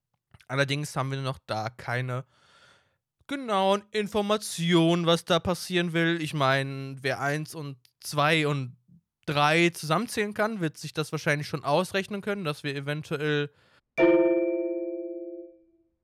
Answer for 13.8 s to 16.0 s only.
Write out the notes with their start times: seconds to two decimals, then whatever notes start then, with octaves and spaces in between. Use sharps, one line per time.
13.98 E4 F4 C5 E5 D7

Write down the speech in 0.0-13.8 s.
Allerdings haben wir noch da keine genauen Informationen, was da passieren will. Ich meine, wer 1 und 2 und 3 zusammenzählen kann, wird sich das wahrscheinlich schon ausrechnen können, dass wir eventuell